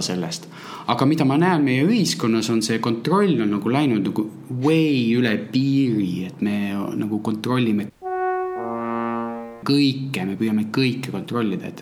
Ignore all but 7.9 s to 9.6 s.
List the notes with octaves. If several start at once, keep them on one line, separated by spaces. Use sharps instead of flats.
F#4
A#2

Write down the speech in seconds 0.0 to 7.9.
sellest. aga mida ma näen meie ühiskonnas on see kontroll on nagu läinud nagu way üle piiri, et me nagu kontrollime